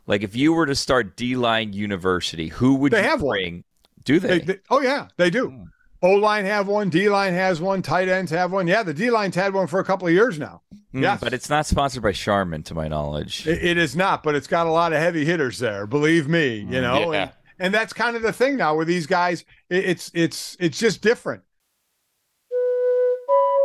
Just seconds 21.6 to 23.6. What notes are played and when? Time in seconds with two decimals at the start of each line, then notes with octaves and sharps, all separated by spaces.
22.51 B4
23.29 C#5 B5